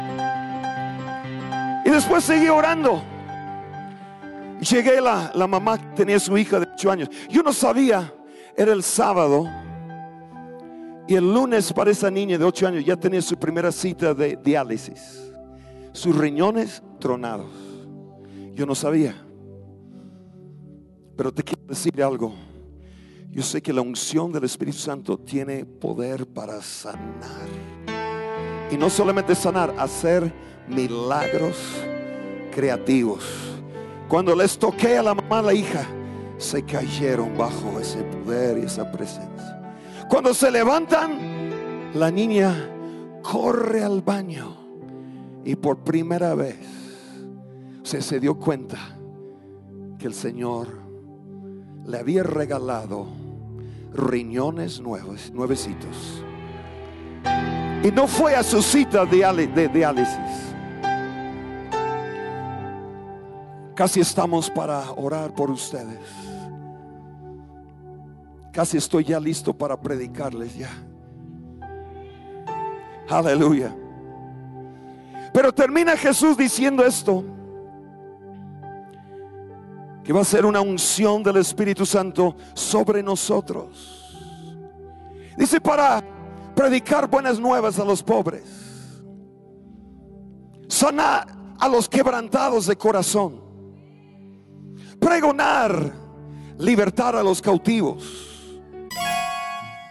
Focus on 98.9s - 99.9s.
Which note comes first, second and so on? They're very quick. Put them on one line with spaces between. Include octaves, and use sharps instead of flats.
B5 F5 C#6 G#5 F#5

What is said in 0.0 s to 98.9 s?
Y después seguí orando. Llegué la, la mamá tenía su hija de 8 años. Yo no sabía, era el sábado. Y el lunes para esa niña de 8 años ya tenía su primera cita de diálisis sus riñones tronados. Yo no sabía. Pero te quiero decir algo. Yo sé que la unción del Espíritu Santo tiene poder para sanar. Y no solamente sanar, hacer milagros creativos. Cuando les toqué a la mamá, la hija, se cayeron bajo ese poder y esa presencia. Cuando se levantan, la niña corre al baño y por primera vez se dio cuenta que el Señor le había regalado riñones nuevos, nuevecitos. Y no fue a su cita de diálisis. Casi estamos para orar por ustedes. Casi estoy ya listo para predicarles ya. Aleluya. Pero termina Jesús diciendo esto. Que va a ser una unción del Espíritu Santo sobre nosotros. Dice para predicar buenas nuevas a los pobres. Sanar a los quebrantados de corazón. Pregonar libertad a los cautivos.